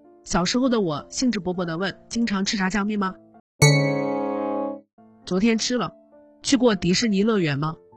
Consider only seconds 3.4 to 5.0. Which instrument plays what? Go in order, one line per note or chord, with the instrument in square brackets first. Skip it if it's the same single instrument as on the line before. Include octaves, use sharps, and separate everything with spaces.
[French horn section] G#2 C#4 [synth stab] D3 B6 C#7